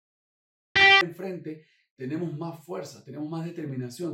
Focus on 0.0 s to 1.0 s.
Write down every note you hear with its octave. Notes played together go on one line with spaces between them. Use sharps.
G4